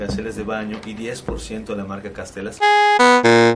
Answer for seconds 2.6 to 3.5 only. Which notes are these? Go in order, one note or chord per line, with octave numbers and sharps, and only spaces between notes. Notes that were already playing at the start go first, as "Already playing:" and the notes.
G#4
B3
A#2